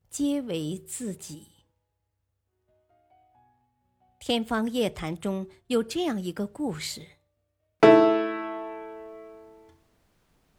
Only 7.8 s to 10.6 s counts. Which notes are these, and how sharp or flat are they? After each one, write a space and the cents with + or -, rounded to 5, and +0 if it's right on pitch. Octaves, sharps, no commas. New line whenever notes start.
A3 +0 E4 +0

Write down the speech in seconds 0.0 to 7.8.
皆为自己。天方夜谭中有这样一个故事：